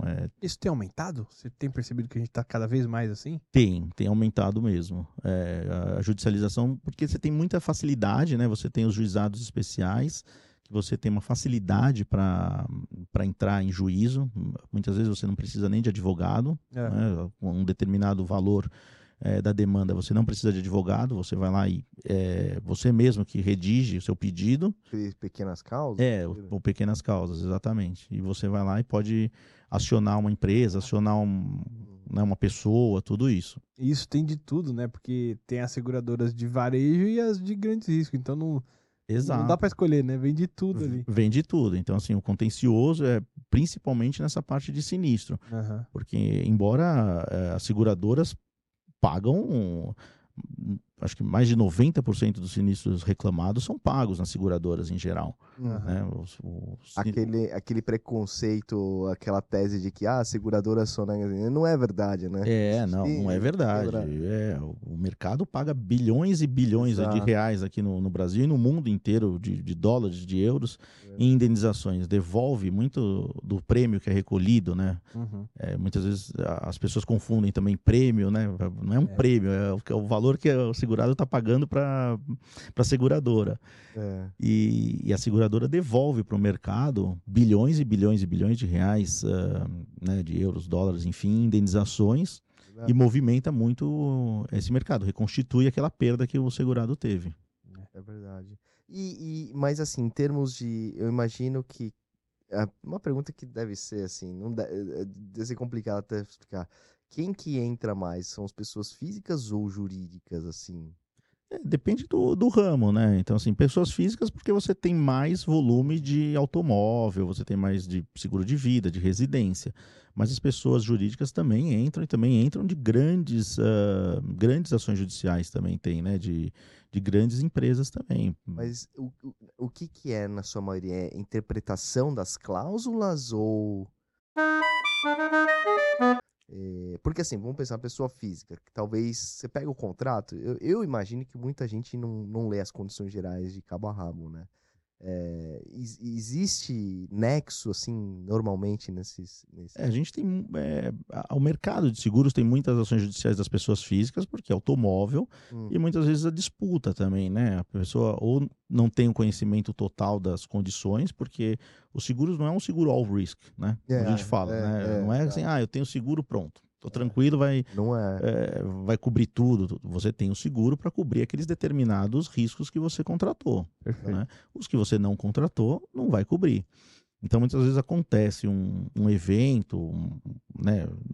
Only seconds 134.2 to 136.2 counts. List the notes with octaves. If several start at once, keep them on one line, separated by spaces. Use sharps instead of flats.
D#4
B5
D6
D4
D#4
D#4
D#5
G#4
D5
B3